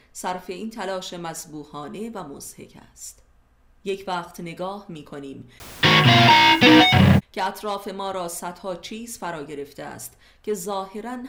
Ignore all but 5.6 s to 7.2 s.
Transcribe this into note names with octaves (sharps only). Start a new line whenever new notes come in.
D#3 F#4
B2 F4
E4 A#5
B3 D#4
F#5
C2 F#2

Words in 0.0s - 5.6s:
صرف این تلاش مذبوحانه و مزهک است. یک وقت نگاه می کنیم